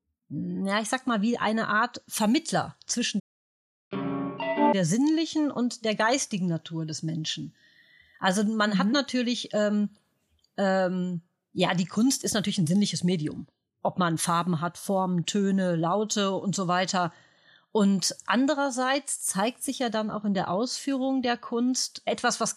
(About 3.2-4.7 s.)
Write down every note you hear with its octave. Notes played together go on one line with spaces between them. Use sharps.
F2 C#3 G3
E5 A#5
A3 A#3 D4 G4